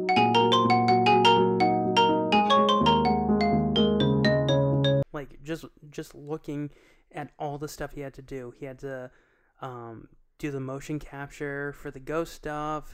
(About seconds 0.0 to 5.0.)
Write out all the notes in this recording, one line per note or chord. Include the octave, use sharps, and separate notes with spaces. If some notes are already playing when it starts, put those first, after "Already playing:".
Already playing: F#3 D#4
F#5
A#2 G#4 G#5
A#4 A#5
F#3
C5 C6
A#2
F#5
F#3 F#5
G#4 G#5
F#3
A#4 A#5
F#3
D#4 F#5
F#3
A#4 A#5
D#4
G#3 G#4 G#5
C#5 C#6
G#3
C5 C6
D#2
A#4 A#5
G#3 F#5
G#3
F5
D#2
G#3 A#4
C#3 C5
G#3 D#5
C#3 C#5
C#3
C#5